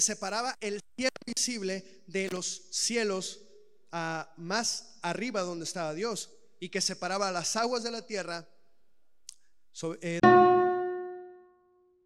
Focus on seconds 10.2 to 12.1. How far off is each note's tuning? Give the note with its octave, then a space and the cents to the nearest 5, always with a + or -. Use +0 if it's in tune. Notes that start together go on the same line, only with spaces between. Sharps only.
F#4 -40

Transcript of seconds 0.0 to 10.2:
separaba el cielo visible de los cielos a más arriba donde estaba Dios y que separaba las aguas de la tierra eh,